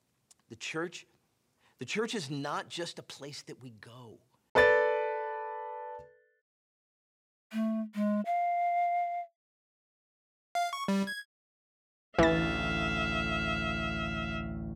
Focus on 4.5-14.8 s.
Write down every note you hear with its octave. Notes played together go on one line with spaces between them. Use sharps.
A4 B4 D5 A6
A3
G#3
F5
F5
C#6
G3
G#6
A1 D2 E3 E5 F5 A6